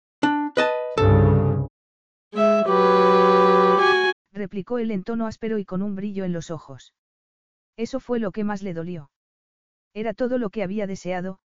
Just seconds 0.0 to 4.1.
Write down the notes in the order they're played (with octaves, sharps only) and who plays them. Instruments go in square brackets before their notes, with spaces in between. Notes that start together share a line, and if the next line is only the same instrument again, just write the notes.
[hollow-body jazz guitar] D4
B4 D#5 A5
[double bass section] C2 G2 C#3 [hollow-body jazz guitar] A4
[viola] G#3 E5
[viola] F#3 B4 [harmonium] G4
[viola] F#4 G#5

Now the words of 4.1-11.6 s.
replicó él en tono áspero y con un brillo en los ojos. Eso fue lo que más le dolió. Era todo lo que había deseado,